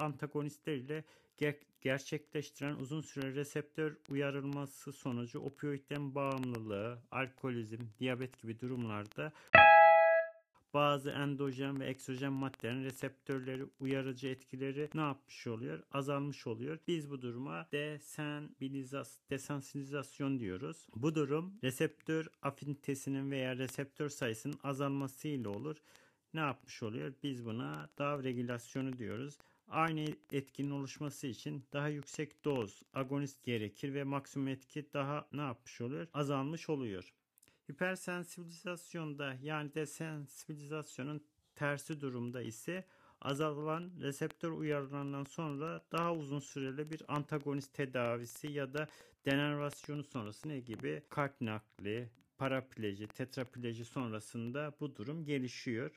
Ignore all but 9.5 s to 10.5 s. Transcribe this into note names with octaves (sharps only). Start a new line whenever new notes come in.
E5 G#5